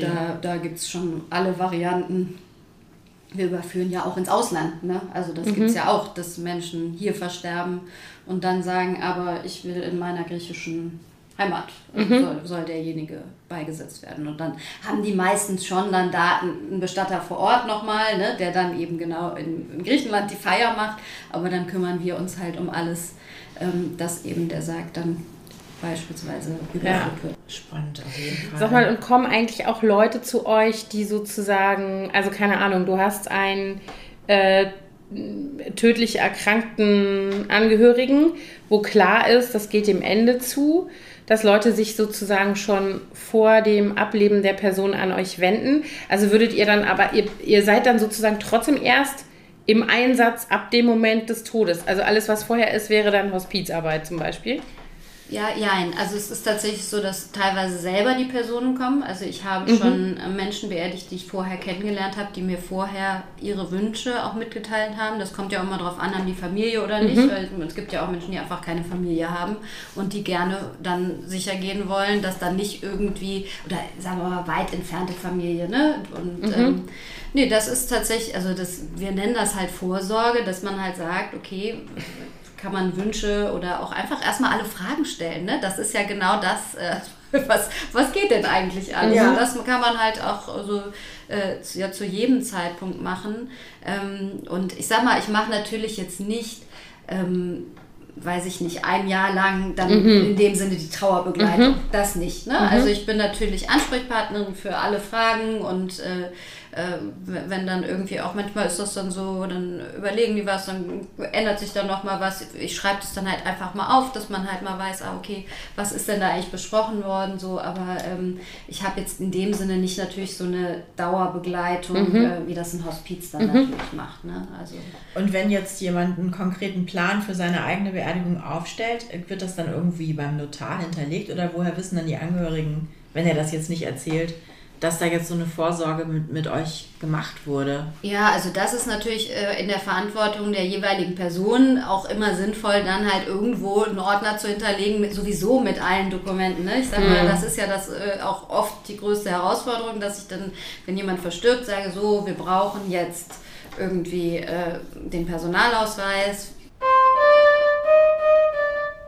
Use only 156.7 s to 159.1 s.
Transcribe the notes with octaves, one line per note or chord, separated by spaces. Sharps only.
C5
D5
D#5
D#5
D5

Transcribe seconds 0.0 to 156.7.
Da, da gibt es schon alle Varianten wir überführen ja auch ins Ausland. Ne? Also das mhm. gibt es ja auch, dass Menschen hier versterben und dann sagen, aber ich will in meiner griechischen Heimat mhm. soll, soll, derjenige beigesetzt werden. Und dann haben die meistens schon dann da einen Bestatter vor Ort nochmal, ne, der dann eben genau in, in, Griechenland die Feier macht. Aber dann kümmern wir uns halt um alles, ähm, dass eben der sagt, dann beispielsweise überführt ja. wird. Spannend auf jeden Fall. Sag mal, und kommen eigentlich auch Leute zu euch, die sozusagen, also keine Ahnung, du hast einen äh, tödlich erkrankten Angehörigen, wo klar ist, das geht dem Ende zu, dass Leute sich sozusagen schon vor dem Ableben der Person an euch wenden. Also würdet ihr dann aber, ihr, ihr seid dann sozusagen trotzdem erst im Einsatz ab dem Moment des Todes. Also alles, was vorher ist, wäre dann Hospizarbeit zum Beispiel. Ja, ja, also es ist tatsächlich so, dass teilweise selber die Personen kommen. Also ich habe mhm. schon äh, Menschen beerdigt, die ich vorher kennengelernt habe, die mir vorher ihre Wünsche auch mitgeteilt haben. Das kommt ja auch immer darauf an, haben die Familie oder nicht. Mhm. Weil es gibt ja auch Menschen, die einfach keine Familie haben und die gerne dann sicher gehen wollen, dass dann nicht irgendwie, oder sagen wir mal, weit entfernte Familie, ne? Und mhm. ähm, nee, das ist tatsächlich, also das, wir nennen das halt Vorsorge, dass man halt sagt, okay, kann man Wünsche oder auch einfach erstmal alle Fragen stellen. Ne? Das ist ja genau das, äh, was, was geht denn eigentlich alles? Ja. Das kann man halt auch so äh, ja, zu jedem Zeitpunkt machen. Ähm, und ich sag mal, ich mache natürlich jetzt nicht. Ähm, weiß ich nicht, ein Jahr lang dann mhm. in dem Sinne die Trauerbegleitung. Mhm. Das nicht. Ne? Mhm. Also ich bin natürlich Ansprechpartnerin für alle Fragen und äh, äh, wenn dann irgendwie auch manchmal ist das dann so, dann überlegen die was, dann ändert sich dann nochmal was. Ich schreibe das dann halt einfach mal auf, dass man halt mal weiß, ah, okay, was ist denn da eigentlich besprochen worden, so, aber ähm, ich habe jetzt in dem Sinne nicht natürlich so eine Dauerbegleitung, mhm. äh, wie das ein Hospiz dann mhm. natürlich macht. Ne? Also, Und wenn jetzt jemand einen konkreten Plan für seine eigene Beerdigung aufstellt, wird das dann irgendwie beim Notar hinterlegt oder woher wissen dann die Angehörigen, wenn er das jetzt nicht erzählt, dass da jetzt so eine Vorsorge mit, mit euch gemacht wurde. Ja, also das ist natürlich äh, in der Verantwortung der jeweiligen Person auch immer sinnvoll, dann halt irgendwo einen Ordner zu hinterlegen, mit, sowieso mit allen Dokumenten. Ne? Ich sag mal, mhm. das ist ja das äh, auch oft die größte Herausforderung, dass ich dann, wenn jemand verstirbt, sage, so, wir brauchen jetzt irgendwie äh, den Personalausweis,